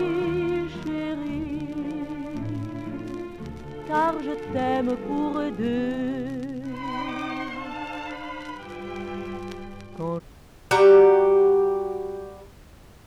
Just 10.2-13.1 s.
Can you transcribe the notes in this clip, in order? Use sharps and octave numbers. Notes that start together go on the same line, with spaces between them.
G3 F#4 G4 A#5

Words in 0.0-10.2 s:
chérie, car je t'aime pour deux. Quand